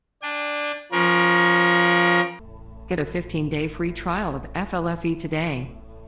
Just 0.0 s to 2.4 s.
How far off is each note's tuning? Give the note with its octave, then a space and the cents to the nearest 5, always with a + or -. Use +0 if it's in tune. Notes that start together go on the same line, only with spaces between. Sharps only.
D4 +0 G5 +45
F3 +0 C#4 +0 A#4 +25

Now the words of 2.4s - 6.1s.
Get a 15 day free trial of FLFE today.